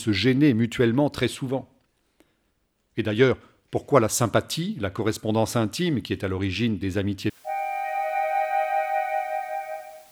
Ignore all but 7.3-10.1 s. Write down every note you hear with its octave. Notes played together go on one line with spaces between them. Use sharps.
D#5 F#5 G5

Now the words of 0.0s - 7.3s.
se gêner mutuellement très souvent. Et d'ailleurs, pourquoi la sympathie, la correspondance intime, qui est à l'origine des amitiés